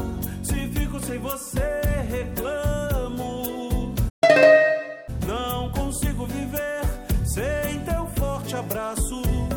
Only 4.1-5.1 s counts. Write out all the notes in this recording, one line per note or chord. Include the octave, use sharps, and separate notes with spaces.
E5
D#5
C5
D#5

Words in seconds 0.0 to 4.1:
se fico sem você reclamo.